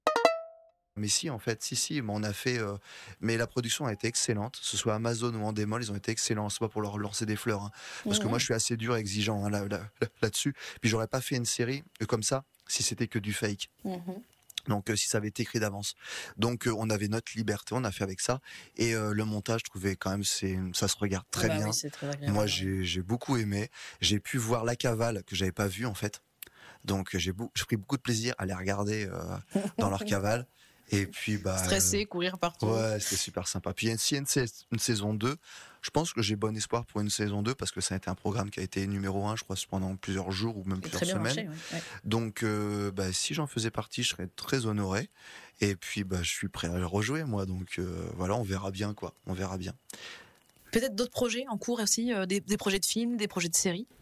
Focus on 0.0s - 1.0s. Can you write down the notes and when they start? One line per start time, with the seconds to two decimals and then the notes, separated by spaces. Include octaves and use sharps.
0.07 D#5
0.16 A#4
0.25 E5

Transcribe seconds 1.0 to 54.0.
Mais si, en fait, si, si, mais on a fait. Mais la production a été excellente, que ce soit Amazon ou Endemol, ils ont été excellents. C'est pas pour leur lancer des fleurs, hein. parce que moi je suis assez dur, et exigeant hein, là, là, là-dessus. Puis j'aurais pas fait une série comme ça si c'était que du fake. Mm-hmm. Donc euh, si ça avait été écrit d'avance. Donc euh, on avait notre liberté, on a fait avec ça. Et euh, le montage, je trouvais quand même c'est ça se regarde très bah bien. Moi j'ai j'ai beaucoup aimé. J'ai pu voir la cavale que j'avais pas vue en fait. Donc j'ai pris beaucoup de plaisir à les regarder dans leur cavale. Et puis bah stressé, courir partout. Ouais, c'était super sympa. Puis s'il y a une, une, saison 2, je pense que j'ai bon espoir pour une saison 2 parce que ça a été un programme qui a été numéro 1, je crois, pendant plusieurs jours ou même plusieurs semaines. Donc euh, bah, si j'en faisais partie, je serais très honoré. Et puis bah je suis prêt à le rejouer moi. Donc euh, voilà, on verra bien quoi. On verra bien. Peut-être d'autres projets en cours aussi, euh, des, des, projets de films, des projets de séries?